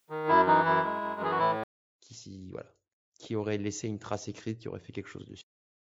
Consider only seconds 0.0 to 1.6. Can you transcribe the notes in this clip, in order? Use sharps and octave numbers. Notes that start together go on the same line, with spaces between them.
D#3
F#2 E4
E3 D#4
F#2 E4
G#3
F#2
E3 G#4
F#4
A2 E4